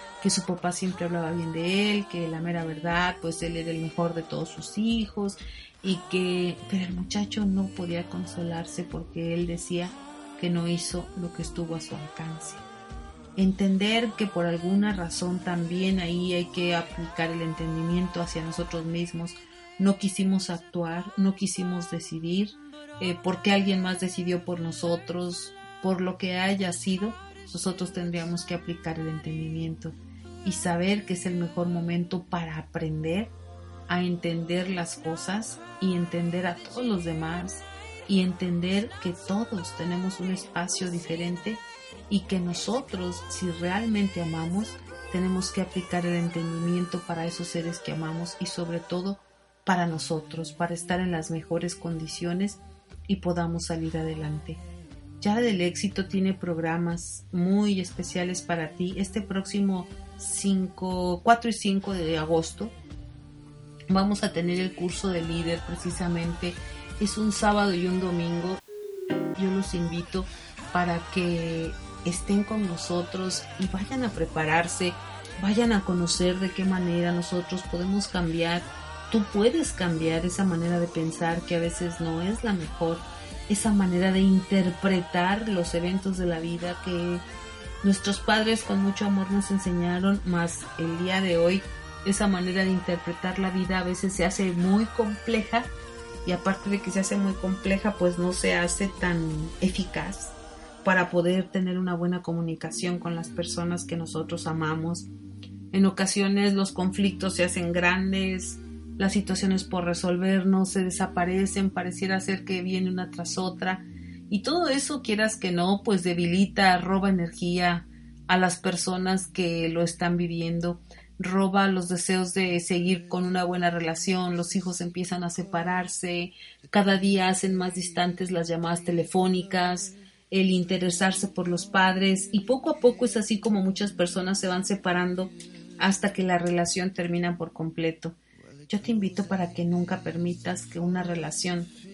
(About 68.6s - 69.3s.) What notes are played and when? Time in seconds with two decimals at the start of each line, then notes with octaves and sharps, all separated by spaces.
68.68 G#4
68.83 G4
68.96 F#4
69.09 D#3 G3 C4 D#4 F4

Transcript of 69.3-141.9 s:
Yo los invito para que estén con nosotros y vayan a prepararse, vayan a conocer de qué manera nosotros podemos cambiar. Tú puedes cambiar esa manera de pensar que a veces no es la mejor, esa manera de interpretar los eventos de la vida que nuestros padres con mucho amor nos enseñaron, más el día de hoy esa manera de interpretar la vida a veces se hace muy compleja y aparte de que se hace muy compleja pues no se hace tan eficaz para poder tener una buena comunicación con las personas que nosotros amamos. En ocasiones los conflictos se hacen grandes, las situaciones por resolver no se desaparecen, pareciera ser que viene una tras otra y todo eso quieras que no, pues debilita, roba energía a las personas que lo están viviendo roba los deseos de seguir con una buena relación, los hijos empiezan a separarse, cada día hacen más distantes las llamadas telefónicas, el interesarse por los padres y poco a poco es así como muchas personas se van separando hasta que la relación termina por completo. Yo te invito para que nunca permitas que una relación